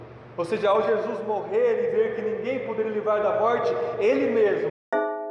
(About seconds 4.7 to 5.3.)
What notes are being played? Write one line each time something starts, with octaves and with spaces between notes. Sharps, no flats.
D#4 G#4 C5 E5